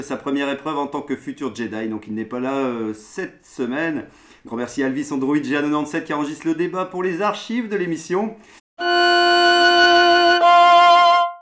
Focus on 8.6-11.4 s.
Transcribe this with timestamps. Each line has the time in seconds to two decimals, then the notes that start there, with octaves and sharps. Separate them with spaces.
8.83 F4 F#6
10.43 F5 C6